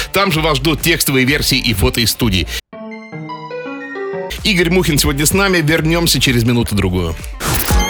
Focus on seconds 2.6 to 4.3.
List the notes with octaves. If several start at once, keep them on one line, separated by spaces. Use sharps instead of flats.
A3
C7
D#3
B5
B4
C#4
A#6
G4
F#3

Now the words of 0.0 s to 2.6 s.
Там же вас ждут текстовые версии и фото из студии.